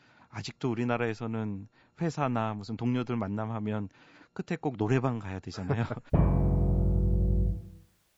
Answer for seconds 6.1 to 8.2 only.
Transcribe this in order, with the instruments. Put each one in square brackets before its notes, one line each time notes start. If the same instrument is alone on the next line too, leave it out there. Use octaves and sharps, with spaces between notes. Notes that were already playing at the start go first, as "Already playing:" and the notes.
[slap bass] G#1 F#2 C#3 E3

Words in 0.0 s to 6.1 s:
아직도 우리나라에서는 회사나 무슨 동료들 만남하면 끝에 꼭 노래방 가야 되잖아요.